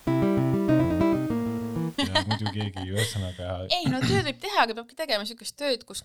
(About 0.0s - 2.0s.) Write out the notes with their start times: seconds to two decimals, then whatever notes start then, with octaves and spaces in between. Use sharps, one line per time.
0.07 C3 E4
0.22 G3
0.37 C3
0.54 G3
0.68 C3 D#4
0.80 F2 E4
0.90 D#4
1.00 G3 E4
1.13 C3 D#4
1.30 A2 A#3
1.46 A2
1.61 A2
1.76 E3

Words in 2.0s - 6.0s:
ja muidu keegi ühesõnaga ei no tööd võib teha, aga peabki tegema niisugust tööd, kus